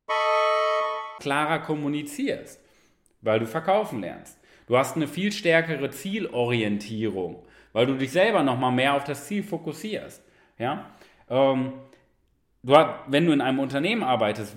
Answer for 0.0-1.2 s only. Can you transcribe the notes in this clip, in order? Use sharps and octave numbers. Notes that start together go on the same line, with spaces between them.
A4 D#5 B5 C#6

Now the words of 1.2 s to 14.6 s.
klarer kommunizierst, weil du verkaufen lernst. Du hast eine viel stärkere Zielorientierung, weil du dich selber nochmal mehr auf das Ziel fokussierst. Ja? Ähm, du hast, wenn du in einem Unternehmen arbeitest,